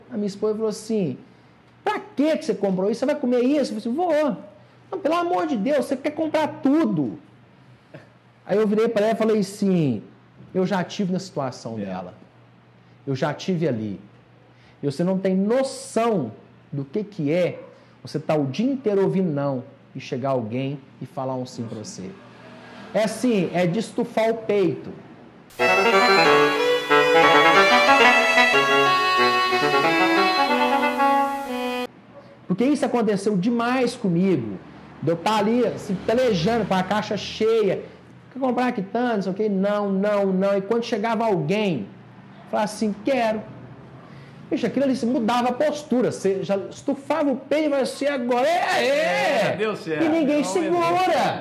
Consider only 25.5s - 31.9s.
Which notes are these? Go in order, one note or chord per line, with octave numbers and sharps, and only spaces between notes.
B2 E5
F#3
G3
A#3
G3 D5
B3
G3
E3
D3 C#5
B4
D3 B4
E3
D3 C#5
E3
D3
E3
G3 D5
B3
C#4 E5
A#3
B3
B3
C#3 C#5
C#3
F#4
B2
B2 F#4
D3
C#3
E3 E4
F#3
G3 F#4
C#4
B3 D4
D4
C#4
D4
C#4
B3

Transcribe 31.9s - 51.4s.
Porque isso aconteceu demais comigo. De eu estar tá ali, assim, pelejando com a caixa cheia, Quer comprar quitanda, não sei o quê? Não, não, não. E quando chegava alguém Falava assim, quero. Bicho, aquilo ali mudava a postura. Você já estufava o peito e vai assim, agora é, é. É. E ninguém segura.